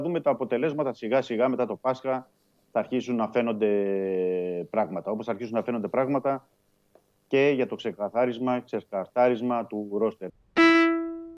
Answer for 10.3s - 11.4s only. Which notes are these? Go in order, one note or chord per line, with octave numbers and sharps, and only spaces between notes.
E4